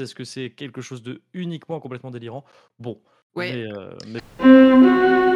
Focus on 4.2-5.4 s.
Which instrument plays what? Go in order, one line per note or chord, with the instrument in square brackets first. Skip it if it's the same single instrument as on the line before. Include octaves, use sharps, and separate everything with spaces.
[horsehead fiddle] C4
F#4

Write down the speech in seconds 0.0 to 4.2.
Est-ce que c'est quelque chose de uniquement complètement délirant? Bon, Ouais. mais, euh, mais.